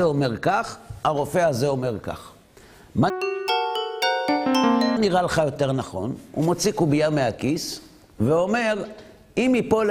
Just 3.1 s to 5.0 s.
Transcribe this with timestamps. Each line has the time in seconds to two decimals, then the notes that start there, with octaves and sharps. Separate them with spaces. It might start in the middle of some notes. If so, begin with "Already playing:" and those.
Already playing: F#4
3.22 G4
3.48 A#4 F#5 A5
3.75 A4
4.02 C5 F#5 A#5 F#6
4.28 D4 F#5
4.46 C4
4.55 A5 C6
4.63 A#3
4.81 D#5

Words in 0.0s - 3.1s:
אומר כך, הרופא הזה אומר כך. מה